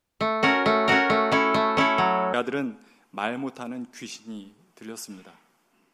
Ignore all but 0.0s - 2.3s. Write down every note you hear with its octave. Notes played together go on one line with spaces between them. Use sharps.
A3
C#4 F#4 A#4
A3
C#4 F#4 A#4
A3
C#4 E4 A4
A3
C#4 E4 A4
F#3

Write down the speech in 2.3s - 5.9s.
아들은 말 못하는 귀신이 들렸습니다.